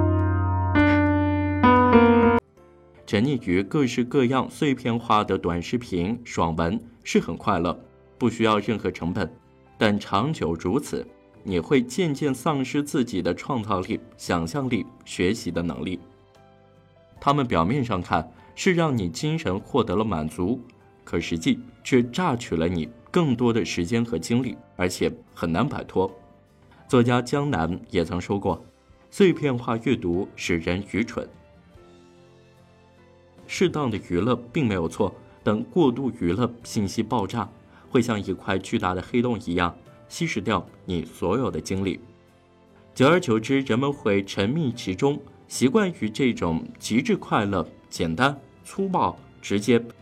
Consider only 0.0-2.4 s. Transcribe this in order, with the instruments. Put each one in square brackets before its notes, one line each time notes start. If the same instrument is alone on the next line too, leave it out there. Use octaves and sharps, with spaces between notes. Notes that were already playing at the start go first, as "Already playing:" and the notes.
Already playing: [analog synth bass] F#2 [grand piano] D#4 F4
[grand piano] D4
B3
A#3
A#3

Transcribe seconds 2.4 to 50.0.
沉溺于各式各样碎片化的短视频、爽文是很快乐，不需要任何成本，但长久如此，你会渐渐丧失自己的创造力、想象力、学习的能力。他们表面上看是让你精神获得了满足，可实际却榨取了你更多的时间和精力，而且很难摆脱。作家江南也曾说过：“碎片化阅读使人愚蠢。”适当的娱乐并没有错，但过度娱乐，信息爆炸，会像一块巨大的黑洞一样。稀释掉你所有的精力，久而久之，人们会沉迷其中，习惯于这种极致快乐、简单、粗暴、直接、